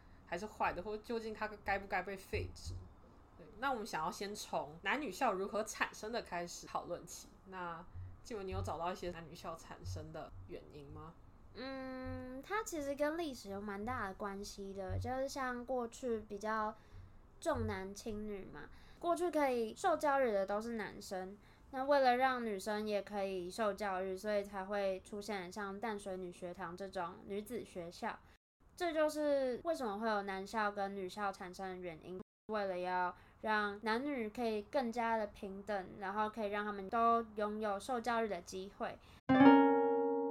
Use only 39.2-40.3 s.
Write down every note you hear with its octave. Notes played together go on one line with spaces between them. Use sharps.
C4
D5
C#4
A#4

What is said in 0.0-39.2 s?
还是坏的，或究竟它该不该被废止？对，那我们想要先从男女校如何产生的开始讨论起。那静文，你有找到一些男女校产生的原因吗？嗯，它其实跟历史有蛮大的关系的，就是像过去比较重男轻女嘛，过去可以受教育的都是男生。那为了让女生也可以受教育，所以才会出现像淡水女学堂这种女子学校。这就是为什么会有男校跟女校产生的原因。为了要让男女可以更加的平等，然后可以让他们都拥有受教育的机会。